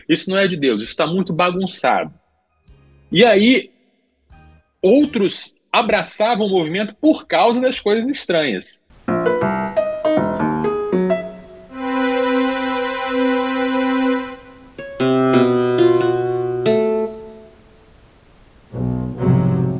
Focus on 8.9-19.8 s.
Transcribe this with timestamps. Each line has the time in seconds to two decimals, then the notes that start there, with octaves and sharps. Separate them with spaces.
9.08 A#1
9.26 B4
9.41 C2
9.77 D#5
10.05 D#4
10.17 E1
10.39 D#2
10.64 G#4
10.92 F#3
11.10 E5
11.69 C4 B4
14.79 C#5
15.00 C3
15.33 B2
15.78 F4
16.01 F#4
16.66 A3
18.71 B1
19.16 B1 F2 G#2 C3 F3 F#3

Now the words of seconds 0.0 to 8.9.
Isso não é de Deus, isso está muito bagunçado. E aí, outros abraçavam o movimento por causa das coisas estranhas.